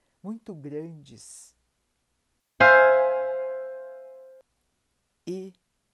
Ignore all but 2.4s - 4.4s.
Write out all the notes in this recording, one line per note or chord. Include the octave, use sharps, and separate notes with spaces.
C5 E5 F5 G#5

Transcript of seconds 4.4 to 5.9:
e